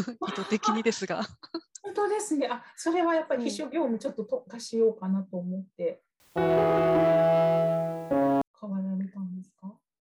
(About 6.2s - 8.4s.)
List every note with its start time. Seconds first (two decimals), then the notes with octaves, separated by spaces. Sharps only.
6.37 E3 F#4
6.57 G#4
6.69 G#4
6.76 F#4
6.95 E4
8.11 C#3 C#4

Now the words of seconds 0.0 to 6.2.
意図的にですが。本当ですね。あ、それはやっぱり秘書業務ちょっと特化しようかなと思って